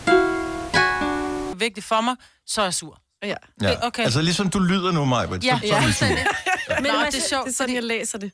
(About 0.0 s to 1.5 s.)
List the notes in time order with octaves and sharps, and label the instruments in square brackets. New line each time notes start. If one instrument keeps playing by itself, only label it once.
[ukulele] E4 F#4 [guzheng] F5
[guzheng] F#4 G#5 B5
[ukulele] D4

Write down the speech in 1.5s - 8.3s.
vigtig for mig, så er jeg sur. Ja. Ja. Okay. Altså ligesom du lyder nu, Maja. Ja, så, så er vi sur. fuldstændig. Men Nå, det- er sjovt, det er sådan, jeg læser det.